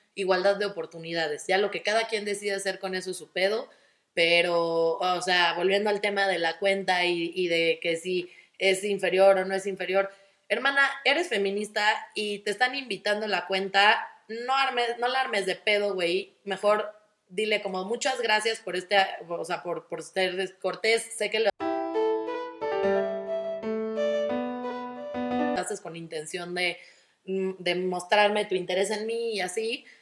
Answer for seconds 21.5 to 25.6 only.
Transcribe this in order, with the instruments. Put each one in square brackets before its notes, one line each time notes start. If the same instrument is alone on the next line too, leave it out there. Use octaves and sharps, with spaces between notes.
[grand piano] E4 [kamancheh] G4
[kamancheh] A4
B4
[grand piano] A4 [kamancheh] D5
[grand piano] G4
G3
[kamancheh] E5
E5
[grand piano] A3
[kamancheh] D5
[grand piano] B3
[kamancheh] B4
D5
[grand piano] B3
B3
D4